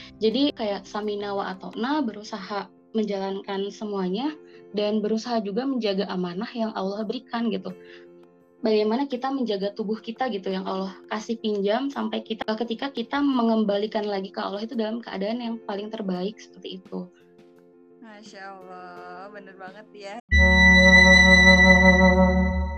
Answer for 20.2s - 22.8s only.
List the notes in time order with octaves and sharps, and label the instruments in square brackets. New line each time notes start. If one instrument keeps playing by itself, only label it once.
[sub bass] D2 [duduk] F#3 [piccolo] B6